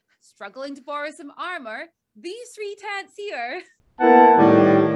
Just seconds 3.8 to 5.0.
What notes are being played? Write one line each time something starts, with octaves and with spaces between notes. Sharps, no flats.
A#3 B3 E4 F#5 A5
A2 D#3 G3 G4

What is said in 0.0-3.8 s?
struggling to borrow some armor. These three tents here.